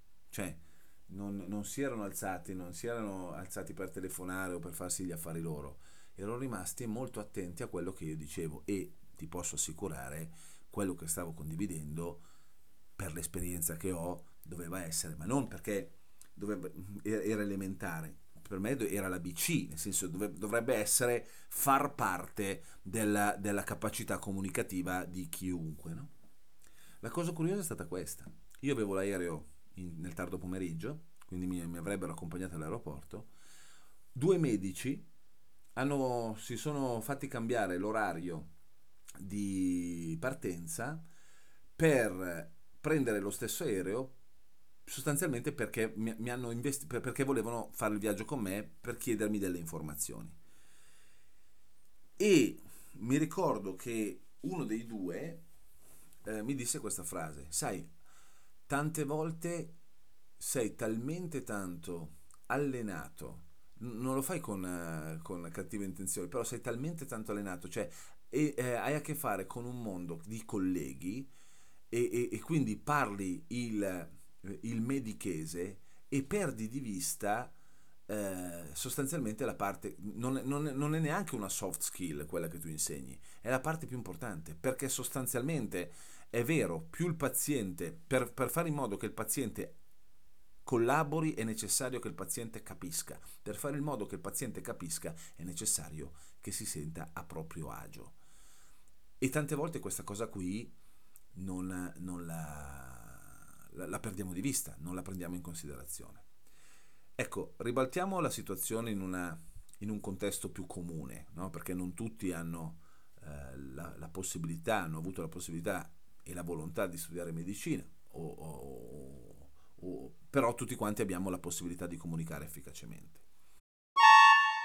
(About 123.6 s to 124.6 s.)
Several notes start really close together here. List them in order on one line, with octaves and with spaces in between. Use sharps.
C#6 A#5 A5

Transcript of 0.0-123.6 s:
cioè non, non, si erano alzati, non si erano alzati per telefonare o per farsi gli affari loro, erano rimasti molto attenti a quello che io dicevo e ti posso assicurare quello che stavo condividendo per l'esperienza che ho doveva essere, ma non perché doveva, era elementare, per me era la BC, nel senso dovrebbe essere far parte della, della capacità comunicativa di chiunque. No? La cosa curiosa è stata questa. Io avevo l'aereo in, nel tardo pomeriggio, quindi mi, mi avrebbero accompagnato all'aeroporto. Due medici hanno, si sono fatti cambiare l'orario di partenza per prendere lo stesso aereo sostanzialmente perché mi, mi hanno investito, perché volevano fare il viaggio con me per chiedermi delle informazioni. E mi ricordo che uno dei due eh, mi disse questa frase, sai, tante volte sei talmente tanto allenato, non lo fai con, uh, con cattive intenzioni, però sei talmente tanto allenato, cioè e, eh, hai a che fare con un mondo di colleghi e, e, e quindi parli il eh, il medichese e perdi di vista eh, sostanzialmente la parte, non, non, non, è neanche una soft skill quella che tu insegni, è la parte più importante, perché sostanzialmente è vero, più il paziente, per, per fare in modo che il paziente collabori è necessario che il paziente capisca, per fare in modo che il paziente capisca è necessario che si senta a proprio agio. E tante volte questa cosa qui non, non la la perdiamo di vista, non la prendiamo in considerazione. Ecco, ribaltiamo la situazione in, una, in un contesto più comune, no? perché non tutti hanno eh, la, la, possibilità, hanno avuto la possibilità e la volontà di studiare medicina, o, o, o, però tutti quanti abbiamo la possibilità di comunicare efficacemente.